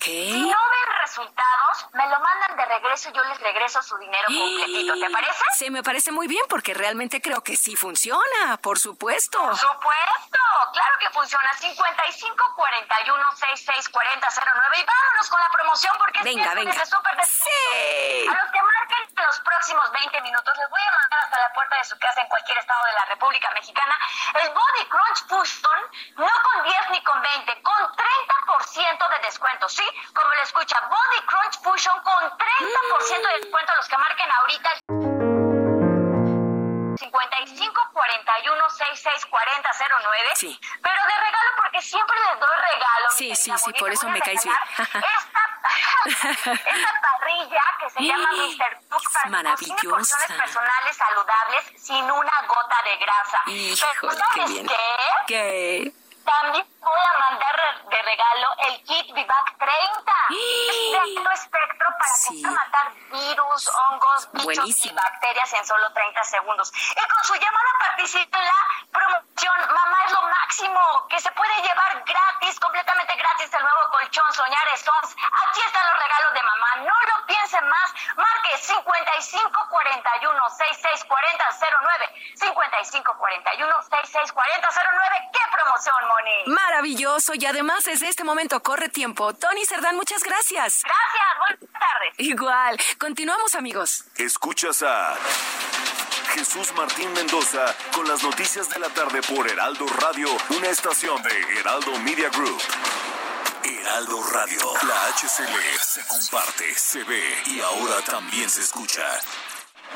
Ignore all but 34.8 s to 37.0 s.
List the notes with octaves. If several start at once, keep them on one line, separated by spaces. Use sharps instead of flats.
G#2
C#4
A#3
G#2
C#4
G#2
F3
F3
A#2